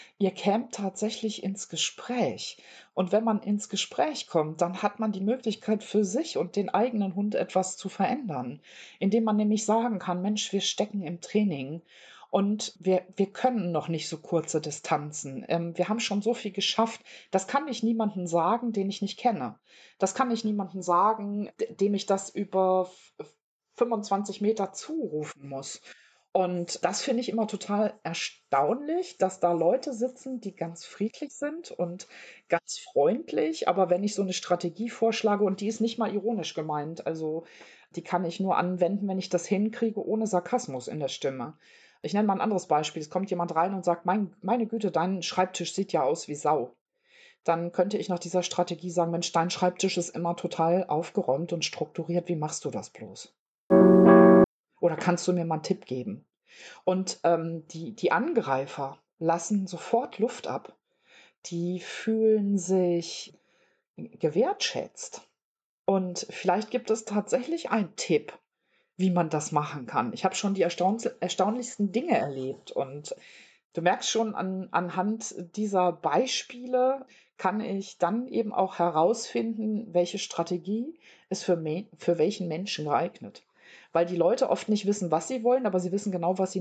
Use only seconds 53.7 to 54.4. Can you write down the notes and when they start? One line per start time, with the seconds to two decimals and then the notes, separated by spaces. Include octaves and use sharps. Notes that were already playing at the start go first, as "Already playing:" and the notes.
Already playing: F#3 A#3 E4 G4 C#5
53.81 F#3
54.05 A#3 E4 G4 C#5